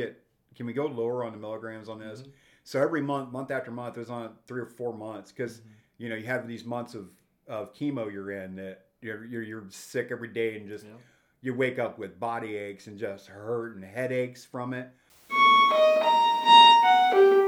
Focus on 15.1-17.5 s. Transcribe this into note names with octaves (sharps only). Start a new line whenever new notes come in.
C#6
D#5
A#5
A#5
F#5
G4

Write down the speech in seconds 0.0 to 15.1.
get, can we go lower on the milligrams on this? Mm-hmm. So every month, month after month, it was on three or four months because, mm-hmm. you know, you have these months of, of chemo you're in that you're, you're, you're sick every day and just, yeah. you wake up with body aches and just hurt and headaches from it